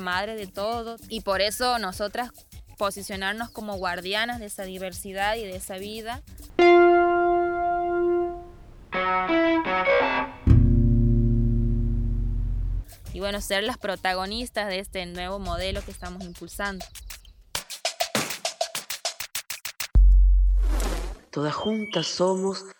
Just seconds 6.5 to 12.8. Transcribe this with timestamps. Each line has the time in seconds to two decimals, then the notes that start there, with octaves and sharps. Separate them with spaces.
6.59 F4 F5
8.94 F#3
9.29 E4
9.66 F#3
9.87 B4 C#5
10.00 C3 A5
10.47 F1 A#2